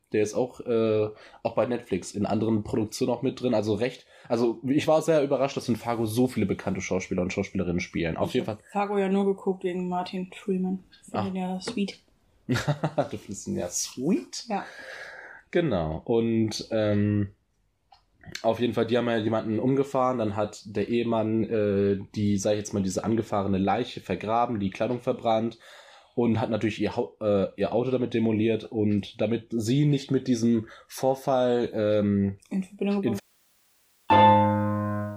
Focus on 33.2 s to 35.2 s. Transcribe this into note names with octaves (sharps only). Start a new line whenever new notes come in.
G#2 C5 F5 A5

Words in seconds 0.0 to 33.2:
Der ist auch, äh, auch bei Netflix in anderen Produktionen auch mit drin. Also recht, also ich war sehr überrascht, dass in Fargo so viele bekannte Schauspieler und Schauspielerinnen spielen. Auf Ich jeden Fall. Fargo ja nur geguckt wegen Martin Freeman. Ach. Finde den ja sweet. du findest ihn ja sweet. Ja. Genau. Und ähm, auf jeden Fall, die haben ja jemanden umgefahren, dann hat der Ehemann äh, die, sag ich jetzt mal, diese angefahrene Leiche vergraben, die Kleidung verbrannt und hat natürlich ihr, äh, ihr Auto damit demoliert und damit sie nicht mit diesem Vorfall ähm, In Verbindung in gebracht.